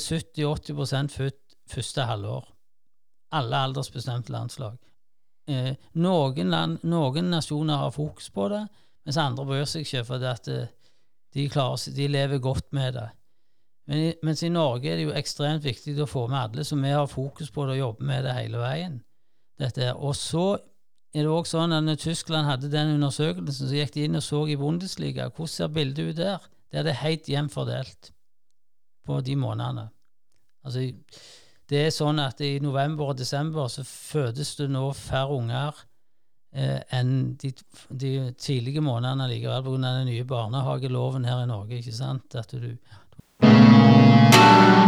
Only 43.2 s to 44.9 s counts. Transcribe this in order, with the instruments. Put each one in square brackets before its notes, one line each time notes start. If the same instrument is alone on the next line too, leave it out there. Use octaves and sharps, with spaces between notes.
[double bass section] A#2 [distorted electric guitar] C#3 [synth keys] G#3 A3 B3
[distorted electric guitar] F#3 G3 [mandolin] A3 D4 F#4